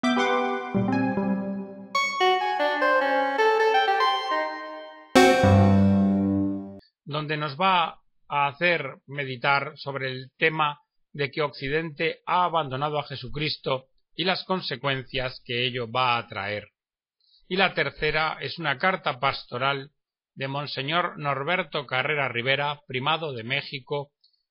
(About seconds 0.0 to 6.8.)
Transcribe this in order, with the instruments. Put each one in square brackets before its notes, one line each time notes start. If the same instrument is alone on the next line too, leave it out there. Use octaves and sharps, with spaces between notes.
[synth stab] B3 E5 D6 G6
G4 B4 F#5 C6 D6
A#2 G3
C4 G#5
G3
[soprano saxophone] C#6
F#4
G#5
D4
C5
C#4
A4
A4
G5
G4
C6
D#4
[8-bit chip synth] C4 F#4
[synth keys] G2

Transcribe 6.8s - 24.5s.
donde nos va a hacer meditar sobre el tema de que Occidente ha abandonado a Jesucristo y las consecuencias que ello va a traer. Y la tercera es una carta pastoral de Monseñor Norberto Carrera Rivera, primado de México,